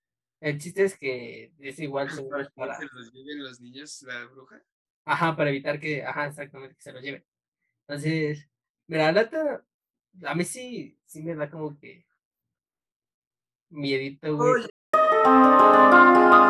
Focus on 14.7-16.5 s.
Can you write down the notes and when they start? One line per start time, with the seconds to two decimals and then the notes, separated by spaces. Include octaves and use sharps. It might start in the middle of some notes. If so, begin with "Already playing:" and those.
14.93 D#5
15.12 A4
15.25 C4
15.44 D4
15.59 G#3
15.73 D4
15.91 F4
16.15 G#3
16.32 D#6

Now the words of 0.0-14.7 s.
El chiste es que es igual Para que para, se los lleven los niños la bruja. ajá, para evitar que, ajá, exactamente, que se lo lleven. Entonces, Mira, la neta, a mí sí, sí me da como que miedito, Oh, güey.